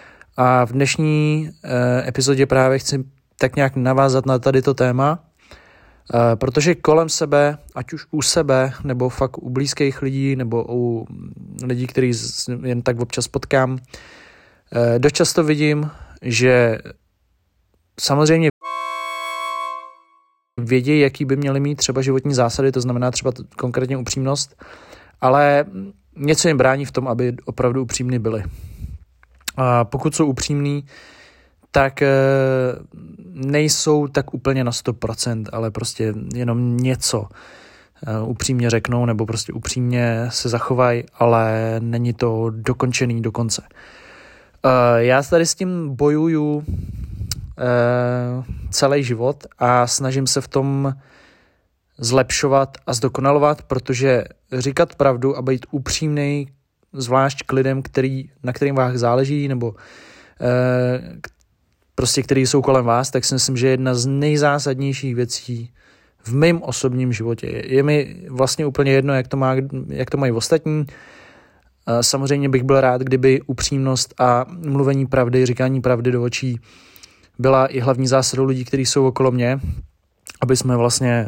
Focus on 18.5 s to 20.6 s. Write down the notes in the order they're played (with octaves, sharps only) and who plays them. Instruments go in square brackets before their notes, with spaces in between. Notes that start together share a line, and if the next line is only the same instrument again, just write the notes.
[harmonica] E4 C5 C#6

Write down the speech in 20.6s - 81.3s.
vědí, jaký by měli mít třeba životní zásady, to znamená třeba konkrétně upřímnost, ale něco jim brání v tom, aby opravdu upřímní byli. A pokud jsou upřímní, tak eh, nejsou tak úplně na 100%, ale prostě jenom něco Eh, upřímně řeknou nebo prostě upřímně se zachovají, ale není to dokončený do konce. Eh, já tady s tím bojuju eh, celý život a snažím se v tom zlepšovat a zdokonalovat, protože říkat pravdu a být upřímný, zvlášť k lidem, který, na kterým vás záleží, nebo prostě který jsou kolem vás, tak si myslím, že je jedna z nejzásadnějších věcí v mém osobním životě. Je mi vlastně úplně jedno, jak to, má, jak to mají ostatní. Samozřejmě bych byl rád, kdyby upřímnost a mluvení pravdy, říkání pravdy do očí byla i hlavní zásadou lidí, kteří jsou okolo mě, aby jsme vlastně